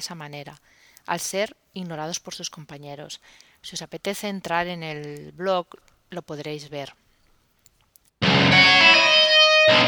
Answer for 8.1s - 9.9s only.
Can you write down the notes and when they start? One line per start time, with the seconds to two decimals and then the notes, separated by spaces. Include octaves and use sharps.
8.22 C#2 F#2
8.51 C#5 F#5
8.81 E4
8.95 D#5
9.68 B1 D3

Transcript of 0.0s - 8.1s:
esa manera, al ser ignorados por sus compañeros. Si os apetece entrar en el blog, lo podréis ver.